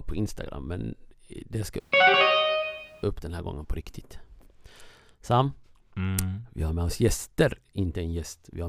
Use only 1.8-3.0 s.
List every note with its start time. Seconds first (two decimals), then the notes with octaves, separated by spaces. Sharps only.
1.93 C#5
2.00 F#5
2.07 G4
2.14 C#5
2.21 D#5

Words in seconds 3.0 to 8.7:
upp den här gången på riktigt. Sam, Mm. vi har med oss gäster. Inte en gäst. Vi har